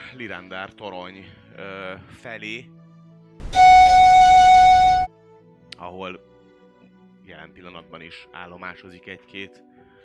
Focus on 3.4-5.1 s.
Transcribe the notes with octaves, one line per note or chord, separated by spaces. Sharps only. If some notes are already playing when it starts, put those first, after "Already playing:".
F#5
F#5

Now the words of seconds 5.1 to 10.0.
ahol jelen pillanatban is állomásozik egy-két